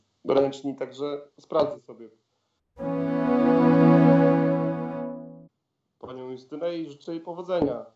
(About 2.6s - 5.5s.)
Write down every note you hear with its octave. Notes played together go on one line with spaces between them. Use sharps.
E3 B3 C#4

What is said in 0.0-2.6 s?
ręczny, także sprawdzę sobie